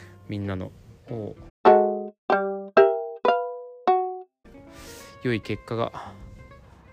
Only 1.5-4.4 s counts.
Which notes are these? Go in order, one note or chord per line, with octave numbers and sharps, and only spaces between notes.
G#3 F#4 A4
G3 G4
G4 A#4 E5
B4 F5
F#4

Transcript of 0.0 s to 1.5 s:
みんなの